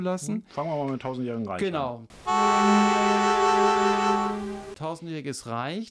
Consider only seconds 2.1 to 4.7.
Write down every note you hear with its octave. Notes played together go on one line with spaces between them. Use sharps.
G#3 F#4 G4 A4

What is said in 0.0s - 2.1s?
lassen. Fangen wir mal mit tausendjährigen Reich genau, an.